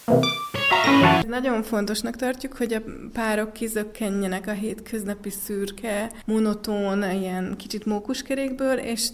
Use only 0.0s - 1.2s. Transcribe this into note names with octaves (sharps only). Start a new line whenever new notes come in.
C3 E3 A#3
D6
C#5
F#4 E5 F5 A#5
A2 C#4 B4 A#6
F#2 E3 E4 F#4 A5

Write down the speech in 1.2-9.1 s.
Nagyon fontosnak tartjuk, hogy a párok kizökkenjenek a hétköznapi szürke, monotón, ilyen kicsit mókuskerékből, és